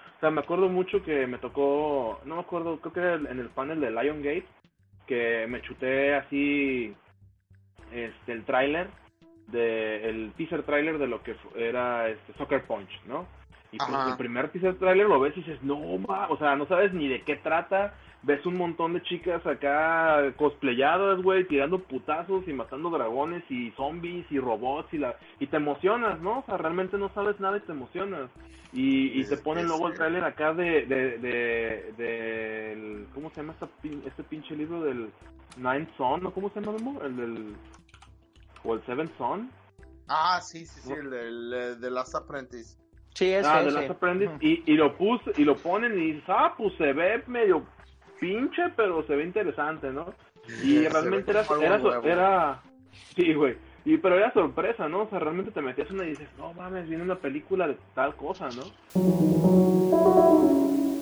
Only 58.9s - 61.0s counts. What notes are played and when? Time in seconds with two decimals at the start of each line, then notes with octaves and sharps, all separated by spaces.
58.95 F#3
59.07 E3
59.20 D#3
59.32 E3
59.44 F#3
59.92 E4
60.05 F#4
60.17 E4
60.30 D#4
60.42 C#4